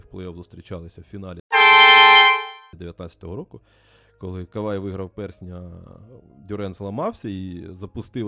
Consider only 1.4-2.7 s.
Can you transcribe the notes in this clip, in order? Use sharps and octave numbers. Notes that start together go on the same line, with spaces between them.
G#4 A4 G5 A5 C6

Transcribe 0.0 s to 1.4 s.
в плей-офф зустрічалися в фіналі